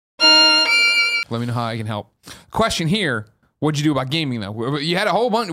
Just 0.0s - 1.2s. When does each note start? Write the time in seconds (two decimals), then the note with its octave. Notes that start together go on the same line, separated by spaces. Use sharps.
0.20 D#4 F6
0.68 F6 D7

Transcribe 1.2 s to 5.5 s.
Let me know how I can help. Question here: What'd you do about gaming though? You had a whole bunch.